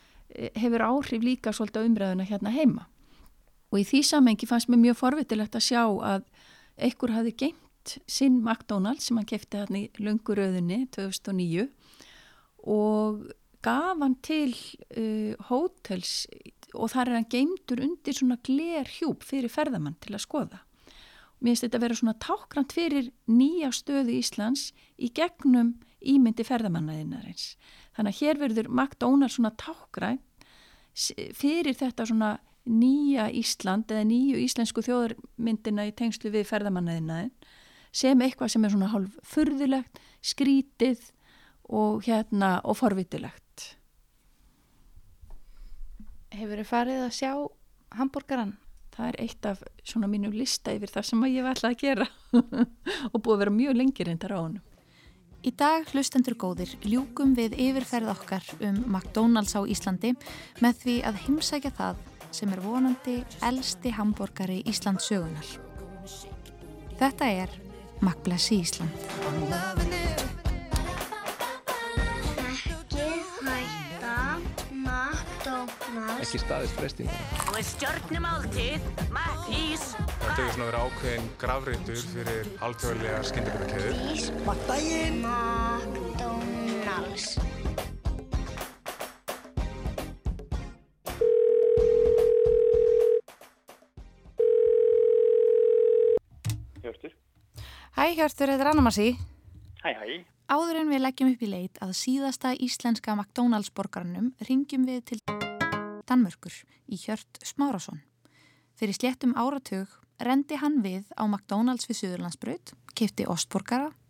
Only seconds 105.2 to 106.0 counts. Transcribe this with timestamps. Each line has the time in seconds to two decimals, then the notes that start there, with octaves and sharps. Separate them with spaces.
105.28 G#3
105.41 F5
105.61 E4
105.72 G#3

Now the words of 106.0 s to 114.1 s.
Danmörkur í Hjört Smárasson. Fyrir sléttum áratug rendi hann við á McDonalds við Suðurlandsbröð, kipti ostborgara